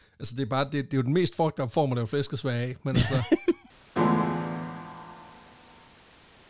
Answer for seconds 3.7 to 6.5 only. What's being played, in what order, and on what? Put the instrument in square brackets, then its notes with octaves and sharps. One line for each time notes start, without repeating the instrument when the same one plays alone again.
[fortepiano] E2 A2 D3 E3 F3 G#3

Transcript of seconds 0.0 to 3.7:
Altså, det er, bare, det, det er jo den mest fucked up form at lave flæskesvær af, men altså...